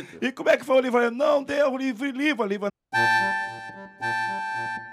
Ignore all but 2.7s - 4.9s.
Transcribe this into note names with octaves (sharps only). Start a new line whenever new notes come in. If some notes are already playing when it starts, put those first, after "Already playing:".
A#2 G5 A5
G3
A#2
G3
A#2 G5 A5
G3
A#2